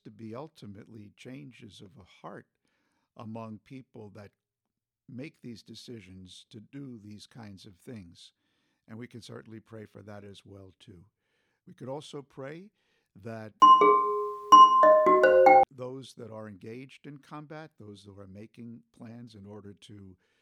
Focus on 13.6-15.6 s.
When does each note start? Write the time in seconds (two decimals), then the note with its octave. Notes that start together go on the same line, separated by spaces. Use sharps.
13.62 C6
13.81 G#4
14.52 C6
14.83 D#5
15.06 F#4
15.23 C5
15.46 G5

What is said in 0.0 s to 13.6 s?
to be ultimately changes of a heart among people that make these decisions to do these kinds of things. And we can certainly pray for that as well too. We could also pray that